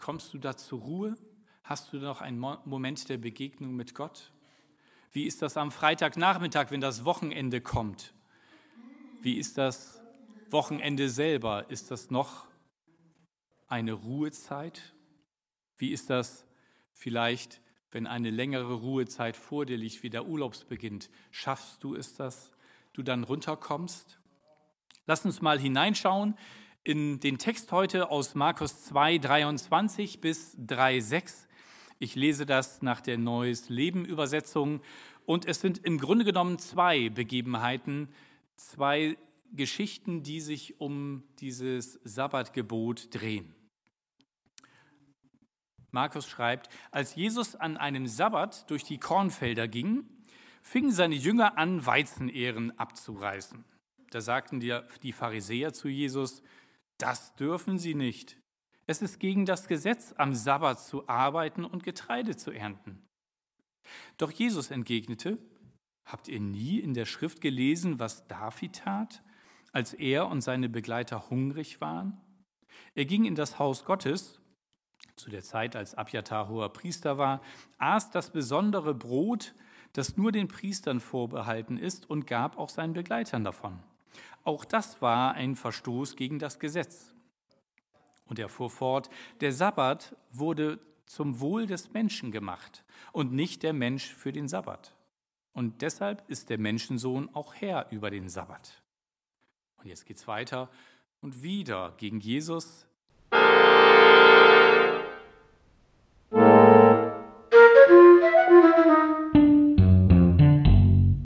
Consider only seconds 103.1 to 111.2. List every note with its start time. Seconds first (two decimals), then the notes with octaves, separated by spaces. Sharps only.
103.34 D3 F3 G#3 A#3 G4 A4
106.34 A2 G#3 A#3 A4
107.53 A#4
107.75 C#5
107.89 F4
108.22 E5
108.36 F#5
108.49 F4
108.62 E4
108.76 E4
108.88 D#4
109.35 D4
109.78 F#2
110.10 F2
110.39 D3
110.65 F#1